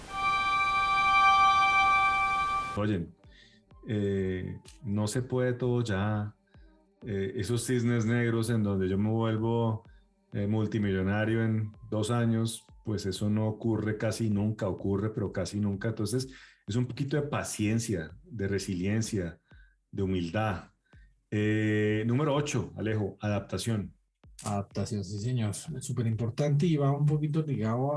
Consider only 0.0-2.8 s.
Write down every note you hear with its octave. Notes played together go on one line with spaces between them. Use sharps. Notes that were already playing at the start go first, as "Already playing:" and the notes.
G5 D6